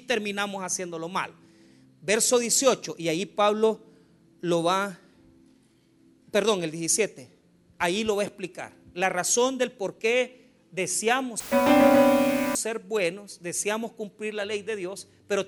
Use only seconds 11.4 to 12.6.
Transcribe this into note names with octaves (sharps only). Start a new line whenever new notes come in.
B3 C#4
C4 D4
B3 C#4
B3 C#4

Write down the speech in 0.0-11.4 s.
terminamos haciendo lo malo. Verso 18, y ahí Pablo lo va, perdón, el 17, ahí lo va a explicar. La razón del por qué deseamos